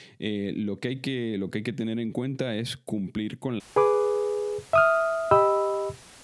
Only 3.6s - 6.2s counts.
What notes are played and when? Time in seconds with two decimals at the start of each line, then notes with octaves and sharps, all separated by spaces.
3.76 G#4 B4 D6
4.73 E5 D#6 F6
5.31 G4 D#5 B5 E6